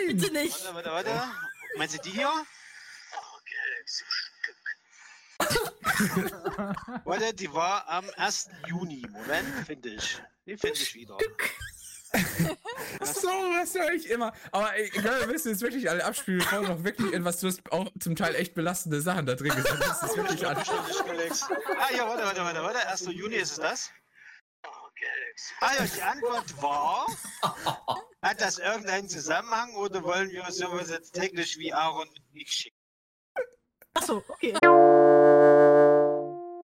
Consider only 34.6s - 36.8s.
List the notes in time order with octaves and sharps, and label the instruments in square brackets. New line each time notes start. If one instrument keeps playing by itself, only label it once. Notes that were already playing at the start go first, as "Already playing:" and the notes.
[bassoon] D3 [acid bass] F4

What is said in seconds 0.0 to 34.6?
Bitte nicht. Warte, warte, warte. Meinst du die hier? Warte, die war am 1. Juni. Moment, finde ich. Die finde ich wieder. So, was höre ich immer. Aber wir müssen jetzt wirklich alle abspielen, bevor noch wirklich etwas, du hast auch zum Teil echt belastende Sachen da drin gesagt. Das ist wirklich an. Ah, ja, warte, warte, warte, warte. 1. Juni ist es das? Ah ja, die Antwort war, hat das irgendeinen Zusammenhang oder wollen wir sowas jetzt technisch wie Aaron und ich schicken? Achso, okay.